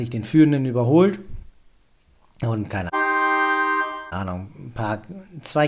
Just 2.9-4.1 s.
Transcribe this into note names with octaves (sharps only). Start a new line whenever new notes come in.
D#4 G4 G5 C6